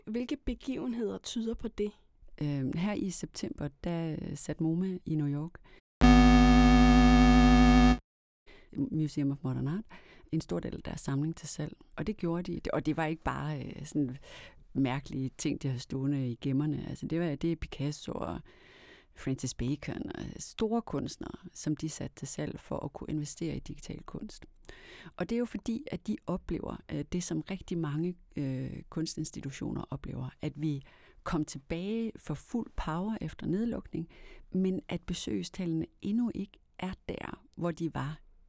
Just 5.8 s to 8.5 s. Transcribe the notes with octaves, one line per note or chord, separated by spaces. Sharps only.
G#1 B3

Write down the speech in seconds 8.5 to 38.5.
Museum of Modern Art, en stor del af deres samling til salg. Og det gjorde de. Og det var ikke bare øh, sådan mærkelige ting, de har stående i gemmerne. Altså det, var, det er Picasso og Francis Bacon og store kunstnere, som de satte til salg for at kunne investere i digital kunst. Og det er jo fordi, at de oplever øh, det, som rigtig mange øh, kunstinstitutioner oplever, at vi kom tilbage for fuld power efter nedlukning, men at besøgstallene endnu ikke er der, hvor de var